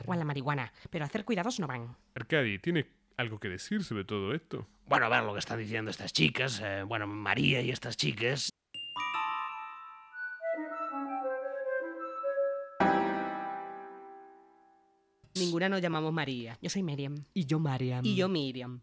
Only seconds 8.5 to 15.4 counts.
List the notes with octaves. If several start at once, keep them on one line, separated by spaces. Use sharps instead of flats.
F7
B5 D6 D#6 A#6 D7
A5 C6 D#6 E6 A6 E7
F#6
E5
D#4
E6
C#4
G5
C5
C#5
C5
E4
E6
C#5
E3 G3 B3 C4 D#4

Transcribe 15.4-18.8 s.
Ninguna nos llamamos María. Yo soy Miriam. Y yo, Mariam. Y yo Miriam.